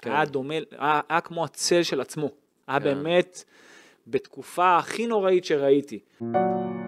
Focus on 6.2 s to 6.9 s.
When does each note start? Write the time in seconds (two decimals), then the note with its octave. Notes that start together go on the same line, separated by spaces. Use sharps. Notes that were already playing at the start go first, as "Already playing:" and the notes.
Already playing: A#2
6.34 F#3 D5 F#5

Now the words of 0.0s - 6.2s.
כן. היה דומה, היה, היה כמו הצל של עצמו. היה כן. באמת בתקופה הכי נוראית שראיתי.